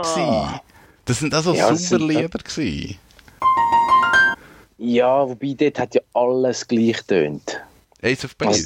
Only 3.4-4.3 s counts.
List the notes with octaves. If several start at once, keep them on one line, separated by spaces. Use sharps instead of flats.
C6
A#5
A#5
C6
F6
G6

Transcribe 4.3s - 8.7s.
Ja, wobei dort hat ja alles gleich tönt. Ace of Also Base.